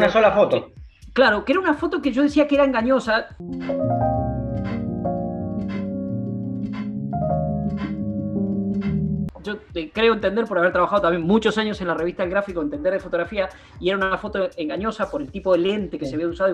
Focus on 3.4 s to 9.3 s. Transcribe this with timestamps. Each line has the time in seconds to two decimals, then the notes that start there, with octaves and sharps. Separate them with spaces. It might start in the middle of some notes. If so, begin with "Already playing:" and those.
Already playing: F3
3.49 C4
3.66 C4 C#5
3.79 A#2 D#5
3.90 F5
4.00 C2 D#5 G5
4.18 C2
4.35 A#2
4.52 G2
4.70 A#3
4.88 F3
5.05 F3 C#5 F5
5.22 A#3
5.40 G2
5.57 G3
5.74 G3
5.92 C4
6.09 A#2
6.27 G3
6.44 C4
6.61 G#3
6.78 G#3
6.96 C#3
7.13 D#2 F5
7.21 D#5
7.29 D#2 C#5 F5
7.48 G#3
7.65 G3
7.83 D#3
8.01 G#2
8.18 D#3
8.35 G3
8.53 G3
8.70 G#3
8.86 D#2